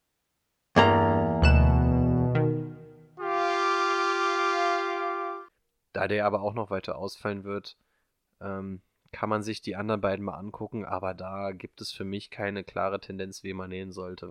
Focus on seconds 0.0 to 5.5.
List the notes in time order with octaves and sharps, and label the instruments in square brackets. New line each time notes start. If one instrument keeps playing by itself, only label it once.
[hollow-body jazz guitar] E2 A#3 A#5 [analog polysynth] G2
[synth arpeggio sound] D2 F#6 E7 [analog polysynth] B2
[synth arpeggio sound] D#3
[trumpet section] F4 G4 F5 D6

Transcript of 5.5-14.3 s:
Da der aber auch noch weiter ausfallen wird, ähm, kann man sich die anderen beiden mal angucken, aber da gibt es für mich keine klare Tendenz, wie man nehmen sollte.